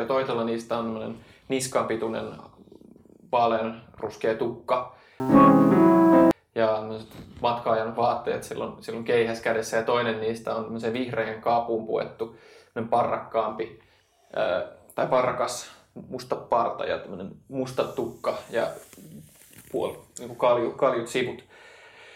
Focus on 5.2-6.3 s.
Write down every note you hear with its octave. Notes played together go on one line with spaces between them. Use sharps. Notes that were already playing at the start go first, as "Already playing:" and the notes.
Already playing: C3
E3 G#3 C4 C#4
F#3 E4
C4 D#4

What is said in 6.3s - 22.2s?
ja matkaajan vaatteet silloin, silloin keihäs kädessä ja toinen niistä on tämmöisen vihreän kaapuun puettu parrakkaampi ää, tai parrakas musta parta ja musta tukka ja puol, niin kuin kalju, kaljut sivut.